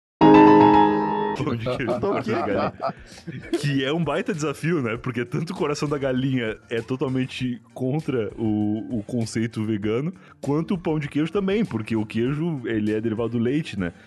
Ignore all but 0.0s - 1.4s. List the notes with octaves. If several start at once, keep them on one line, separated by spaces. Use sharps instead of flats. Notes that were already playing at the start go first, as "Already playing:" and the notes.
D#3 G#3 C4 D#4 G#5 A#5
A5 B5
A5 B5
G#5 A#5
G#5 A#5